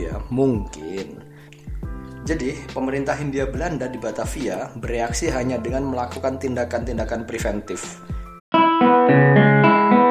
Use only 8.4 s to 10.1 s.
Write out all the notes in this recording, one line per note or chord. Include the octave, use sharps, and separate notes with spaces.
E4
B3
C#3
G#3
E4
B3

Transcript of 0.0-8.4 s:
ya, mungkin. Jadi, pemerintah Hindia Belanda di Batavia bereaksi hanya dengan melakukan tindakan-tindakan preventif,